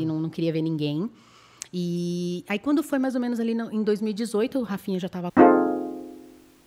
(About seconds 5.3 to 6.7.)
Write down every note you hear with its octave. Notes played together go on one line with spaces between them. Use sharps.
C4 D#4 F4 G#4 A4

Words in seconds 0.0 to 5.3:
Não, não queria ver ninguém. E aí, quando foi mais ou menos ali no, em 2018, o Rafinha já estava